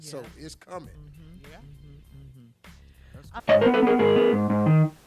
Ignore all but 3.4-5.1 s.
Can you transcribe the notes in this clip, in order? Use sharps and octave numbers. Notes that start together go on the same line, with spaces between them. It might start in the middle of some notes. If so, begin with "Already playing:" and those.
G#2 C#5 D#5
A#4 C5
B3
A4 B4
B3 G#4 A#4
G#2 G#4 A#4
B3
G#2
G#2
D#3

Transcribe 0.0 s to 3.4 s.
So Yeah. Mm-hmm. it's coming. Yeah.